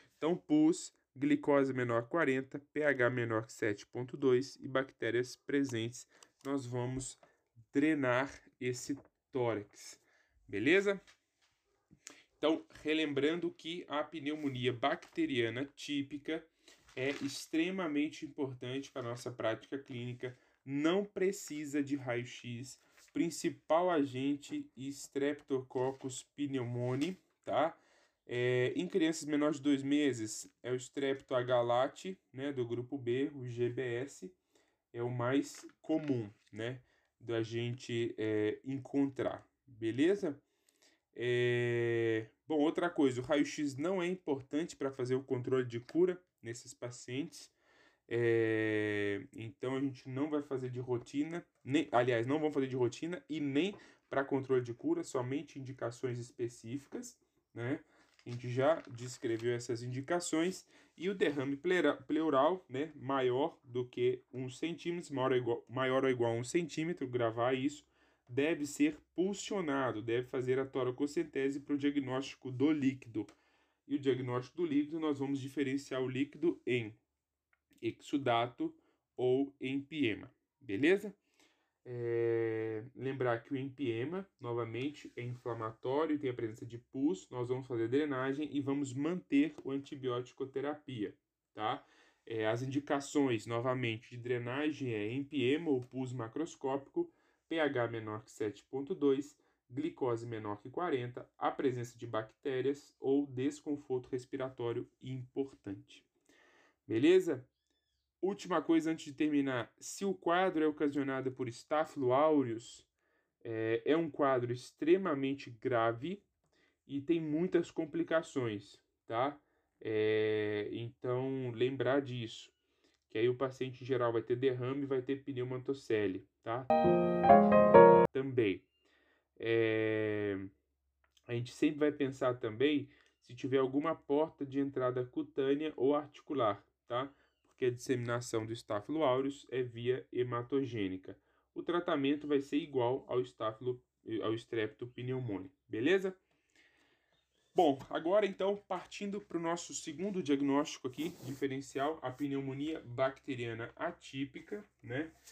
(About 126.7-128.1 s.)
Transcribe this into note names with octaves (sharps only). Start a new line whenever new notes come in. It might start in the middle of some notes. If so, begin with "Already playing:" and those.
Already playing: A#3 D#5 G5
F3
G5
G#3 C#5 F5
C5 D#5
F3 A#4 C#5